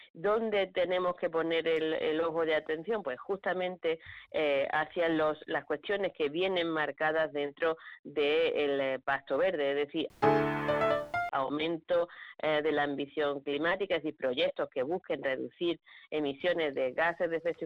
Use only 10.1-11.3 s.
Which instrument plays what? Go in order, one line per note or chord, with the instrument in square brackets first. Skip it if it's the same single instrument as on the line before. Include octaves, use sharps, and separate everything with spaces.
[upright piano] D2 D3 A3 E4 G#4
D5
E5
D5
F5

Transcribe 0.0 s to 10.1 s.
¿Dónde tenemos que poner el, ojo de atención? Pues justamente eh, hacia los, las cuestiones que vienen marcadas dentro del eh, Pasto Verde, es decir,